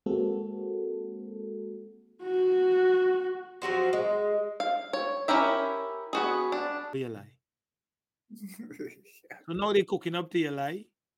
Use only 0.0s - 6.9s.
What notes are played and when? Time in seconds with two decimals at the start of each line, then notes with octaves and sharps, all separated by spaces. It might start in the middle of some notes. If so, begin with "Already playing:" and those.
0.06 G#3 A#3 C4 F#4 A4
2.23 F#4
3.62 F3 F#3 F#4 C5
3.93 G#3
4.60 F5
4.93 C#5
5.28 C#4 E4 G4 A#4 E5
6.13 B3 F#4 G#4
6.52 D4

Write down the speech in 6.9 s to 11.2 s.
you lie. So now they're cooking up to your lie.